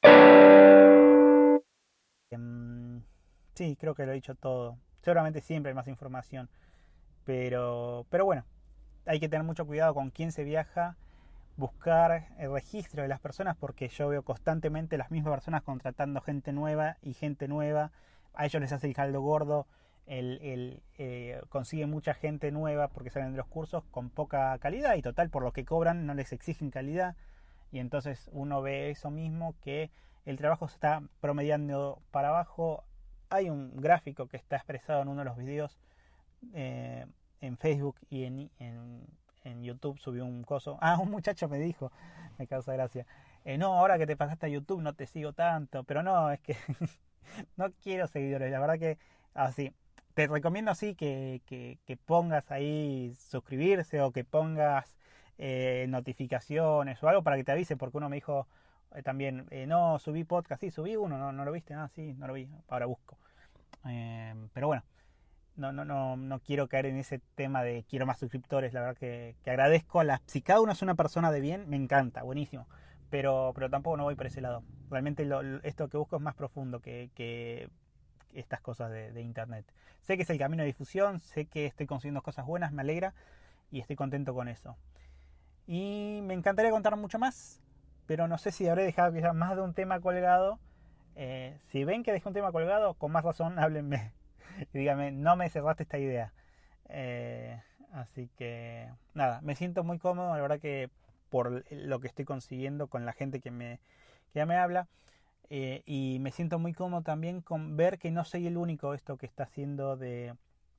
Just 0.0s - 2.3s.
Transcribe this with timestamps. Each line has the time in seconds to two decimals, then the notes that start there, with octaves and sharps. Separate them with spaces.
0.04 D4 B4 C#5 D5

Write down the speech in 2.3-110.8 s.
Sí, creo que lo he dicho todo. Seguramente siempre hay más información. Pero, pero bueno, hay que tener mucho cuidado con quién se viaja buscar el registro de las personas porque yo veo constantemente las mismas personas contratando gente nueva y gente nueva. A ellos les hace el caldo gordo, el, el eh, consiguen mucha gente nueva porque salen de los cursos con poca calidad y total por lo que cobran no les exigen calidad y entonces uno ve eso mismo que el trabajo se está promediando para abajo. Hay un gráfico que está expresado en uno de los videos eh, en Facebook y en, en YouTube subió un coso. Ah, un muchacho me dijo, me causa gracia. Eh, no, ahora que te pasaste a YouTube no te sigo tanto, pero no, es que no quiero seguidores, la verdad que así. te recomiendo así que, que, pongas ahí suscribirse o que pongas eh, notificaciones o algo para que te avise, porque uno me dijo eh, también, no, subí podcast, sí, subí uno, no, no lo viste, ah, sí, no lo vi, ahora busco. pero bueno, no, no, no, no quiero caer en ese tema de quiero más suscriptores. La verdad que, agradezco a las. Si cada uno es una persona de bien, me encanta, buenísimo. Pero, pero tampoco no voy por ese lado. Realmente esto que busco es más profundo que, que estas cosas de, internet. Sé que es el camino de difusión, sé que estoy consiguiendo cosas buenas, me alegra y estoy contento con eso. Y me encantaría contar mucho más, pero no sé si habré dejado quizás más de un tema colgado. Eh, si ven que dejé un tema colgado, con más razón háblenme y dígame, no me cerraste esta idea. Eh, así que nada, me siento muy cómodo, la verdad que por lo que estoy consiguiendo con la gente que me, que ya me habla. Eh, y me siento muy cómodo también con ver que no soy el único esto que está haciendo de